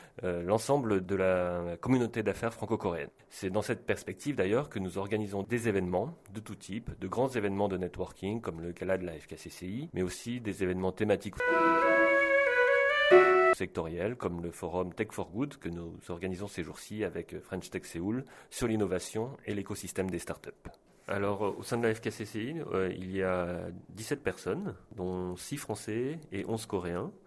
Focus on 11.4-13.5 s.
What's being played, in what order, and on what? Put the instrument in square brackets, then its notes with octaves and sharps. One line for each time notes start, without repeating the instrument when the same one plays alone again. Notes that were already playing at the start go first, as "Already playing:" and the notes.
Already playing: [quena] B4
[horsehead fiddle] E4
[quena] B4
C#5
B4
C#5
D5
[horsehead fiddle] F#4 [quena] E5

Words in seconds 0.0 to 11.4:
euh, l'ensemble de la communauté d'affaires franco-coréenne. C'est dans cette perspective d'ailleurs que nous organisons des événements de tout type, de grands événements de networking comme le gala de la FKCCI, mais aussi des événements thématiques ou